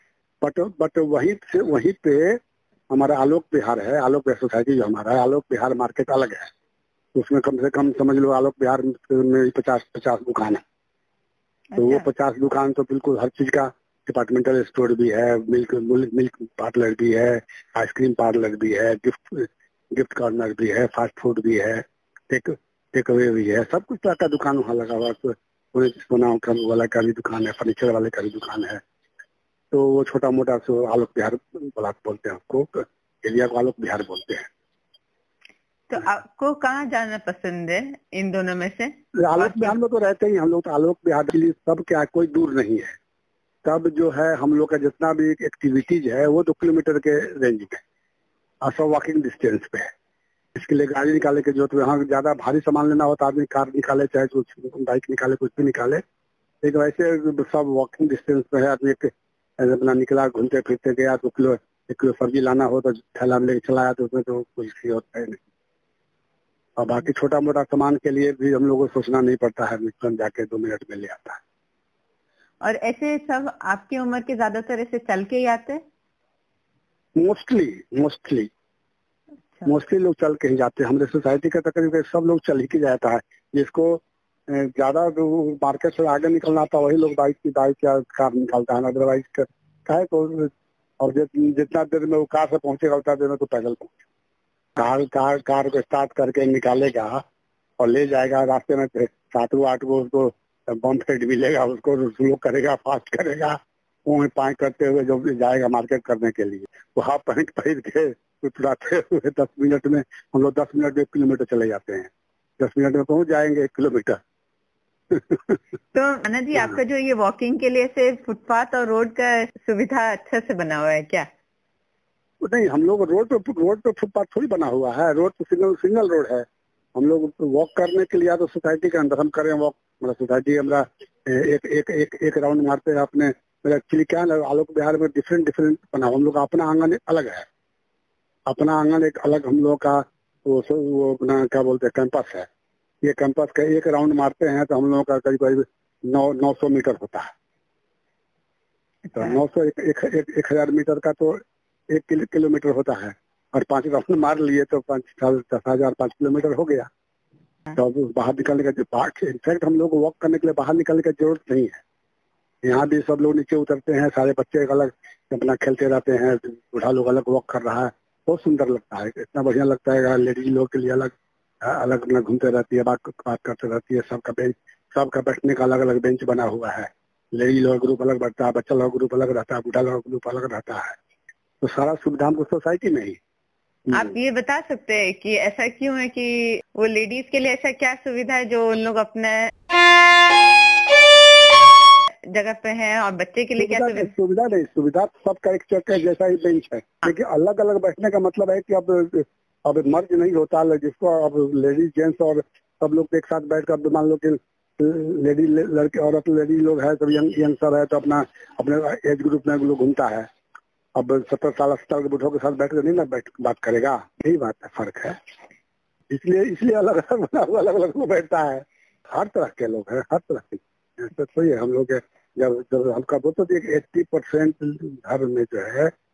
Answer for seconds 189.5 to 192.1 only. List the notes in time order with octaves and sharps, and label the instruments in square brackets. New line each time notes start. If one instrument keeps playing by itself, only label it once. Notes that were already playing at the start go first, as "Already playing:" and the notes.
[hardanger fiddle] F4
G#5
D5
C#6